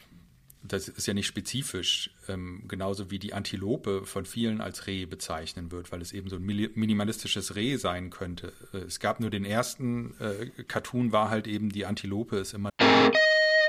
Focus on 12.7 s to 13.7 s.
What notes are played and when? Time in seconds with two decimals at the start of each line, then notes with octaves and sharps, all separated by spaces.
12.81 A3 C4 G#4 A#4 D#5
13.15 D#5